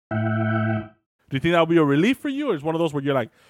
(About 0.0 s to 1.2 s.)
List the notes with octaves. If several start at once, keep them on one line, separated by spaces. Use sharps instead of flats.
A2 E4 E5 F#5 G5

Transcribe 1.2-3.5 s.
Do you think that would be a relief for you, or is one of those where you're like,